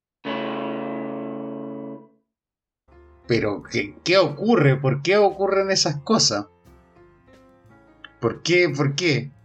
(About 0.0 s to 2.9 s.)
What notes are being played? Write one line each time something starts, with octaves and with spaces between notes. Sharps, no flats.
C#3 A3 C#4 E4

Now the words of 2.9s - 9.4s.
pero ¿qué, ¿qué ocurre? ¿Por qué ocurren esas cosas? ¿Por qué? ¿Por qué?